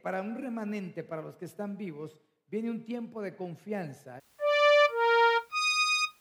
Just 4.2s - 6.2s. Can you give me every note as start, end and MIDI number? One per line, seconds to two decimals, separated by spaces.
4.41 4.85 74
4.90 5.37 70
5.52 6.04 87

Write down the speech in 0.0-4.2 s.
para un remanente, para los que están vivos, viene un tiempo de confianza,